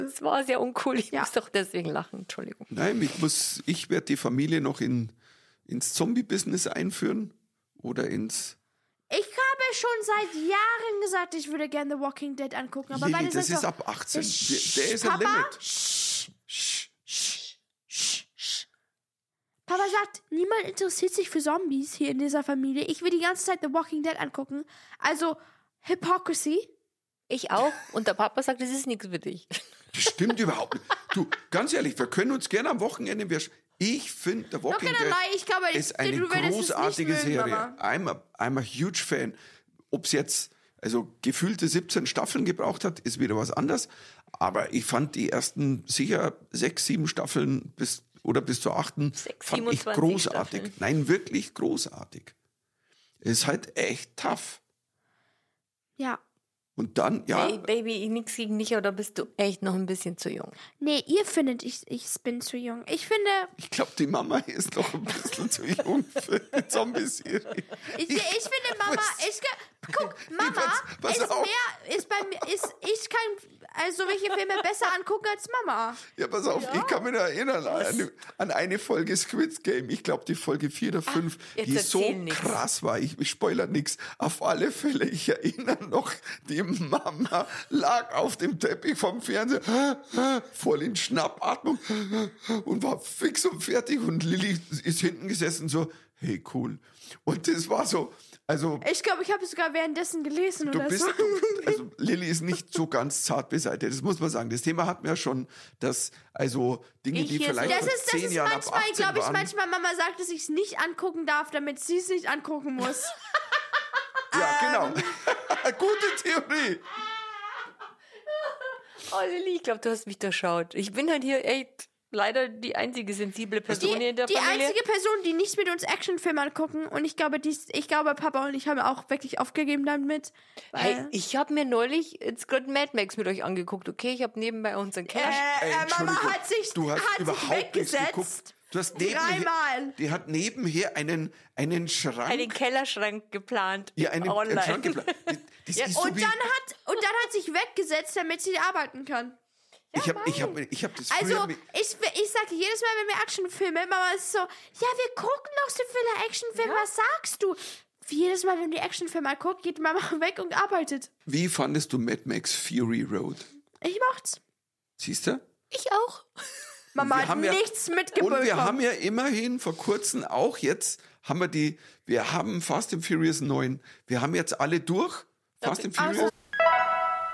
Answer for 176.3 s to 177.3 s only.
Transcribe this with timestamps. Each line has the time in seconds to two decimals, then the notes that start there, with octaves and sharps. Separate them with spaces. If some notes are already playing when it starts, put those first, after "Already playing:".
176.53 G#6
176.60 E5
176.66 B5
176.73 F#5
176.79 E6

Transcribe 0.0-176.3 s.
das war sehr uncool. Ich Ja. muss doch deswegen lachen. Entschuldigung. Nein, ich muss, ich werde die Familie noch in, ins Zombie-Business einführen oder ins Ich habe schon seit Jahren gesagt, ich würde gerne The Walking Dead angucken, aber Lilly, beide das sind ist so, ab 18. Sch- Der, der ist ein Papa, Limit. sch- Sch- Papa sagt, niemand interessiert sich für Zombies hier in dieser Familie. Ich will die ganze Zeit The Walking Dead angucken. Also, Hypocrisy. Ich auch. Und der Papa sagt, das ist nichts für dich. Das stimmt überhaupt nicht. Du, ganz ehrlich, wir können uns gerne am Wochenende. Wir, ich finde, The Walking Dead lie, ich glaube, ist eine es großartige Serie. I'm a, I'm a huge fan. Ob's jetzt also gefühlte 17 Staffeln gebraucht hat, ist wieder was anderes. Aber ich fand die ersten sicher sechs, sieben Staffeln bis oder bis zur achten Sechs, fand ich 27 großartig. Staffeln. Nein, wirklich großartig. Ist halt echt tough. Ja. Und dann, ja, Hey, Baby, nix gegen dich, oder bist du echt noch ein bisschen zu jung? Nee, ihr findet, ich, ich bin zu jung. Ich finde, ich glaube, die Mama ist noch ein bisschen zu jung für die Zombie-Serie. ich, ich finde Mama, ich, ge- guck, Mama pass- pass ist mehr, ist bei mir, ist, ich kann, also welche Filme besser angucken als Mama. Ja, pass auf, ich kann mich noch erinnern an eine, an eine Folge Squid Game. Ich glaube, die Folge 4 oder 5, jetzt die so nix. krass war. Ich, ich spoiler nix. Auf alle Fälle, ich erinnere noch, die Mama lag auf dem Teppich vom Fernseher, voll in Schnappatmung und war fix und fertig. Und Lilly ist hinten gesessen so, hey, cool. Und das war so, also Ich glaube, ich habe es sogar währenddessen gelesen Du oder bist, so. du, also Lilly ist nicht so ganz zart beseitigt, das muss man sagen. Das Thema hatten wir ja schon, dass also Dinge, Ich die vielleicht Das vor ist, das zehn ist Jahren manchmal, ab 18 glaube ich, waren. manchmal Mama sagt, dass ich es nicht angucken darf, damit sie es nicht angucken muss. Ja, Ähm. genau. Gute Theorie. Oh, Lilly, ich glaube, du hast mich durchschaut. Ich bin halt hier echt leider die einzige sensible Person Die, in der die Familie. einzige Person, die nicht mit uns Actionfilme angucken und ich glaube, dies, ich glaube, Papa und ich haben auch wirklich aufgegeben damit. Weil, Hey, ich habe mir neulich jetzt gerade Mad Max mit euch angeguckt, okay? Ich habe nebenbei unseren Cash. äh, äh, Mama hat sich, du hast hat sich überhaupt geguckt. weggesetzt. Du hast nebenher, Dreimal. die hat nebenher einen, einen Schrank. einen Kellerschrank geplant. ja, einen, online. einen Schrank geplant. Die- Das Ja, ist so Und wie, dann hat, und dann hat sich weggesetzt, damit sie arbeiten kann. Ich habe ich hab, ich hab das Also, früher ich, ich sage jedes Mal, wenn wir Actionfilme, Mama ist so, ja, wir gucken doch so viele Actionfilme, was sagst du? Jedes Mal, wenn die Actionfilme guckt, geht Mama weg und arbeitet. Wie fandest du Mad Max Fury Road? Ich mocht's. Siehst du? Ich auch. Mama Wir hat haben ja- nichts mitgebracht. Und wir haben ja immerhin vor kurzem auch jetzt haben wir die, wir haben Fast and Furious 9. Wir haben jetzt alle durch. Fast and Furious.